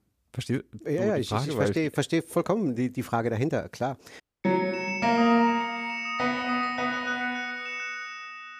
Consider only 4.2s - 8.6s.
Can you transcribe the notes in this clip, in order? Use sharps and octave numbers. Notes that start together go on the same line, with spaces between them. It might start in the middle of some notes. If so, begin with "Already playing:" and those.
F#3 C#7
C#7
E7
E7
A#3 A#6
D#6
E7
C#7
C#7
C#7
E7
D#6
B3 A#6
C#7
D#6
A#6
B3 F#6
F#6
F#6
C#7
F#6
C#7
E7
F#6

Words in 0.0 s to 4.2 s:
Verstehst du? Ja, ja, ich, ich verstehe, verstehe vollkommen die, die Frage dahinter, klar.